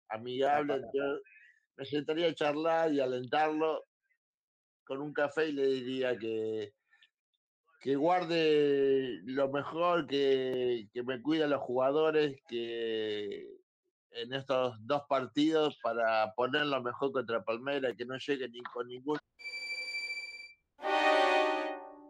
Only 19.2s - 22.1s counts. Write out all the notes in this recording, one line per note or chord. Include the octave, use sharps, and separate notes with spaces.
D7
D4 D#4 F#4 G4 C#5 D#5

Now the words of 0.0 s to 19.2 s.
amigable me sentaría a charlar y alentarlo con un café y le diría que, que guarde lo mejor, que, me cuide a los jugadores, que en estos dos partidos para poner lo mejor contra Palmera, que no llegue con ningún